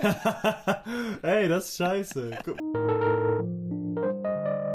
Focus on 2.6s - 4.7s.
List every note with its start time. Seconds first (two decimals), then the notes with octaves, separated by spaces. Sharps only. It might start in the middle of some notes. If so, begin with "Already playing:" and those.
Already playing: D#4
2.74 A2 A#4
2.89 A4
3.01 A#4
3.06 A2
3.39 F3
3.71 D4
3.97 A#4
4.03 G3 C5
4.25 D#5
4.35 D3
4.46 D5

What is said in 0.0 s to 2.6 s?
Ey, das ist scheiße.